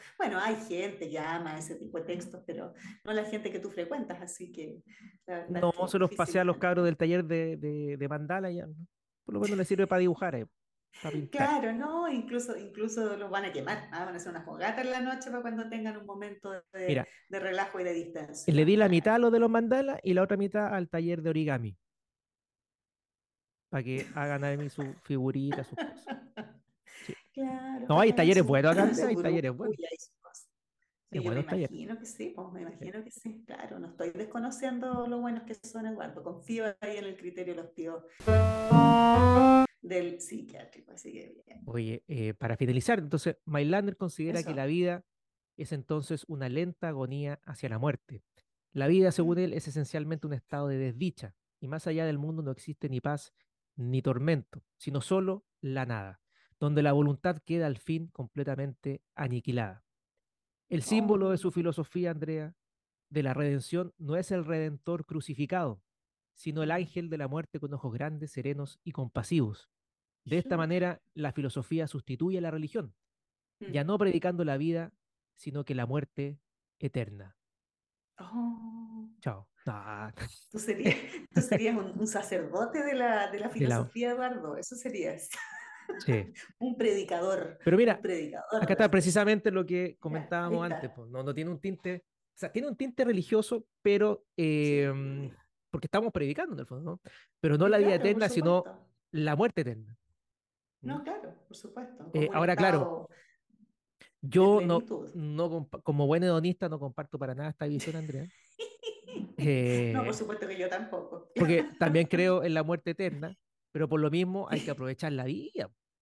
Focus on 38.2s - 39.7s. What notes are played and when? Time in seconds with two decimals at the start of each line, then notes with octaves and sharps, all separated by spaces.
38.27 F#2 A3
38.71 D#3 G#3 A#3 C#4
39.15 F#2 B3
39.36 C4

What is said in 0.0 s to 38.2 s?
Bueno, hay gente que ama ese tipo de textos, pero no la gente que tú frecuentas, así que la No, que se los pasé a los cabros del taller de, de, de mandala ya. ¿no? Por lo menos les sirve para dibujar, eh. Claro, no, incluso, incluso los van a quemar, ah, Van a hacer una fogata en la noche para cuando tengan un momento de, Mira, de relajo y de distancia. le di la mitad a los de los mandalas y la otra mitad al taller de origami. Para que hagan ahí sus figuritas, sus cosas. Sí. Claro, No, hay talleres buenos acá, hay talleres buenos. Sí, yo me buenos talleres. imagino que sí, pues me imagino que sí, claro, no estoy desconociendo lo buenos que son, Eduardo, confío ahí en el criterio de los tíos